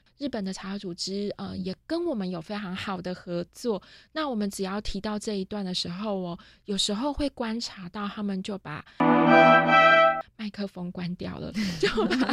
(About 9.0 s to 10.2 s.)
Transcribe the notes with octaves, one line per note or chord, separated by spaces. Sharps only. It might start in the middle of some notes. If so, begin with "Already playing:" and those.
Already playing: E3 B3 D4
E5 G5
E5 G5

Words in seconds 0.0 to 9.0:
日本的查核组织，呃，也跟我们有非常好的合作。那我们只要提到这一段的时候，哦，有时候会观察到他们就把